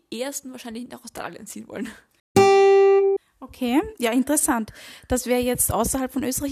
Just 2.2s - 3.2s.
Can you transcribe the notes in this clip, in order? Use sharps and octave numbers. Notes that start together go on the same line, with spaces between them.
G4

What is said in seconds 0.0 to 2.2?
ehesten wahrscheinlich nach Australien ziehen wollen.